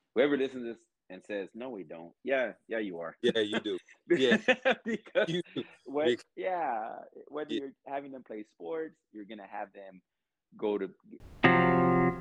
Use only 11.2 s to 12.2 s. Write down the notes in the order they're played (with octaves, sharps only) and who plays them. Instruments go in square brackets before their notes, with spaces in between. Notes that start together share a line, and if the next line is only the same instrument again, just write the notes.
[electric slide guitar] C3 F3 F#3